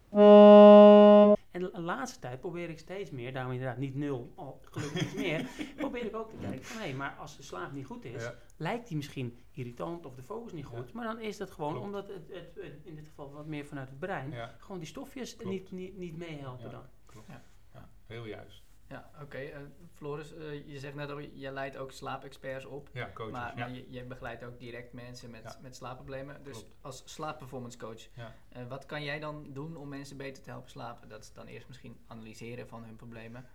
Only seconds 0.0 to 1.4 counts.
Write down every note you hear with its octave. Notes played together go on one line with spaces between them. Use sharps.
G#3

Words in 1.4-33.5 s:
En de laatste tijd probeer ik steeds meer, daarom inderdaad niet nul, al gelukkig iets meer, probeer ik ook te kijken van hé, maar als de slaap niet goed is, Ja. lijkt die misschien irritant of de focus niet goed, Ja. maar dan is dat gewoon Klopt. omdat het, het, het in dit geval wat meer vanuit het brein, Ja, gewoon die stofjes Klopt. niet, niet, niet meehelpen Ja. dan. klopt. Ja. Ja, heel juist. Ja, oké. eh, Floris, eh, je zegt net al, je leidt ook slaapexperts op. Ja, coaches. Maar, ja. maar je, je begeleidt ook direct mensen met, Ja. met slaapproblemen. Dus Klopt. als slaapperformance coach, Ja. eh, wat kan jij dan doen om mensen beter te helpen slapen? Dat is dan eerst misschien analyseren van hun problemen.